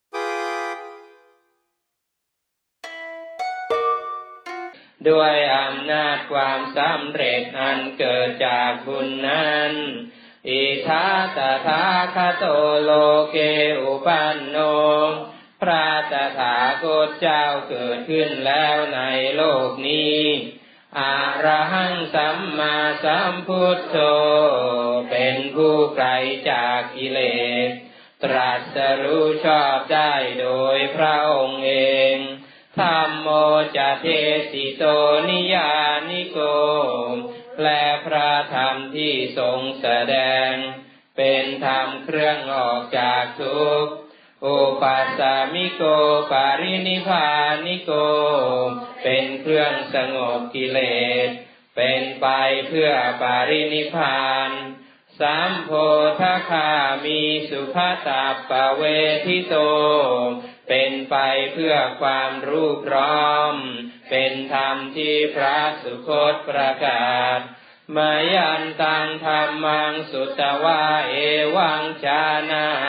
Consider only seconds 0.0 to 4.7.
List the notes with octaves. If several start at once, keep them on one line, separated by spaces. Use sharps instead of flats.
F4 G#4 B4 G5 D6 D#6
E4
F#5
F#4 A#4 D#5 D6
F4 F#4